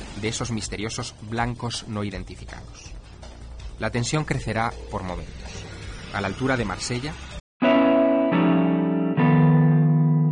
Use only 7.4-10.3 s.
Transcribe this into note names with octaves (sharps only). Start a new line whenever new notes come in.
B3 C#4 E4 B4 C#5 E5
F3 G3 A3 C#4 D#4
D#3 F3 B3 A4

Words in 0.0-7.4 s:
de esos misteriosos blancos no identificados. La tensión crecerá por momentos. A la altura de Marsella,